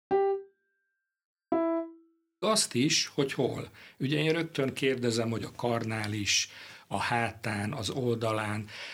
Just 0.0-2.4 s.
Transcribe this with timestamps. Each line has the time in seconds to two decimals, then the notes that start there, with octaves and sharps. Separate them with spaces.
0.11 G4
1.52 E4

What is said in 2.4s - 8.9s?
azt is, hogy hol. Ugye én rögtön kérdezem, hogy a karnál is, a hátán, az oldalán.